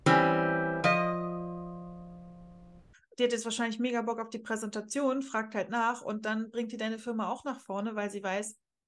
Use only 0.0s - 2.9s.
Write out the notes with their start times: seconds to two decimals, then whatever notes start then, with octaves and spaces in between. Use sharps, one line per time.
0.06 E3 G3 C4 C#4
0.84 F3 D#5